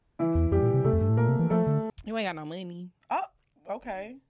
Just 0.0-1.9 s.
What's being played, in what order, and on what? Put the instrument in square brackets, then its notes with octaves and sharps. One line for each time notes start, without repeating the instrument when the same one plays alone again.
[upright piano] E3 E4
[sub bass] E2
[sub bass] F2 [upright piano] G3 G4
[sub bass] A#2
C3
[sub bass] C3 [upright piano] A3 A4
[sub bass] F2
G2
A2
[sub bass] A#2 [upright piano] A#3 A#4
[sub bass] C3
E3
[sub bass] F3 [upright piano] A3 A4
[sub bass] D3